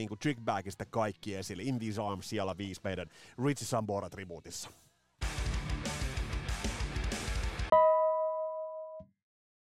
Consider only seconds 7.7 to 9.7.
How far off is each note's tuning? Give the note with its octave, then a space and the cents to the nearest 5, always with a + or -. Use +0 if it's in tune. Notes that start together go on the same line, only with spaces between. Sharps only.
D#5 +25 B5 +0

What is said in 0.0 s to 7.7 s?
niinku trickbagista kaikki esille. In These Arms siellä viisi meidän Richie Sambora-tribuutissa.